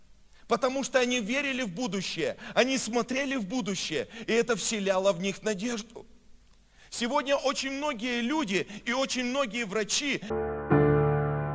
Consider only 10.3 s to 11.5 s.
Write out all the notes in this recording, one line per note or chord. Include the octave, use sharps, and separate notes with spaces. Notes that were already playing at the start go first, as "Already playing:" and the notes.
Already playing: D2 D3 A3 D4 F4
D2 D3 A3 D4 F4